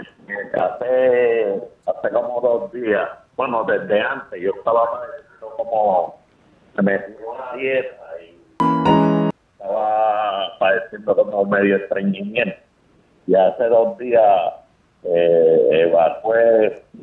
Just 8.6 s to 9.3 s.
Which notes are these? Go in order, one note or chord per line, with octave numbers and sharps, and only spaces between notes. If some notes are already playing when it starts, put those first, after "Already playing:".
Already playing: E3 A#3 C#4 B5
E3 G#3 C#4 A#5